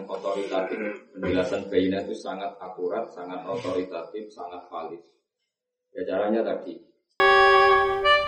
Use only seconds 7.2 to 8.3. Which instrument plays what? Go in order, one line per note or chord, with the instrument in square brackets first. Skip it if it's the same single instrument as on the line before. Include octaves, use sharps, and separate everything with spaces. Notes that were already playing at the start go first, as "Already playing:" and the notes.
Already playing: [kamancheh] G4 [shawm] C#5
[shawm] D5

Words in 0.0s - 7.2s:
otoritatif. Penjelasan bayinah itu sangat akurat, sangat otoritatif, sangat valid. Ya caranya tadi,